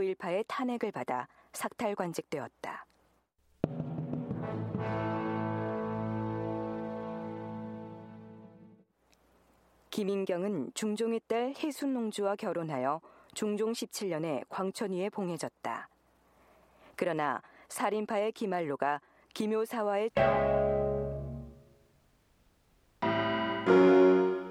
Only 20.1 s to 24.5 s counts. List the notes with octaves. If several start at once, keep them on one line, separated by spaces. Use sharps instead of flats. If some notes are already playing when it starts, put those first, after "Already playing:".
C#2 A#2 G#3 C#5 E5 G5
C2 A2
F#2 F#3 F4 A#4